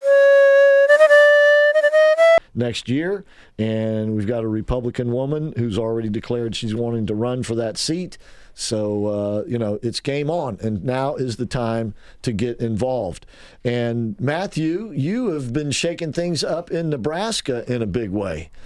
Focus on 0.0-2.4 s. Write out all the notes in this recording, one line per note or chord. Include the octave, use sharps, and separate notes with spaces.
C#5
D5
D#5
D5
D#5
D5
D#5
E5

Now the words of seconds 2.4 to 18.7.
next year. And we've got a Republican woman who's already declared she's wanting to run for that seat. So, uh, you know, it's game on. And now is the time to get involved. And Matthew, you have been shaking things up in Nebraska in a big way.